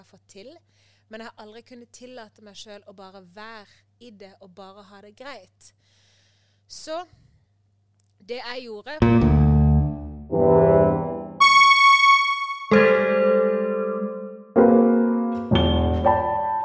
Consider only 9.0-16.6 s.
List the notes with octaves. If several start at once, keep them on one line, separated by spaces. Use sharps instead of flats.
A#2
D2
E2 G2 C3 E3
C#6
G3 G#3 A4 C5
A#3 C4 F#4 G#4 B4
E1 E2 G7
C#5 D5 G5 A5 B5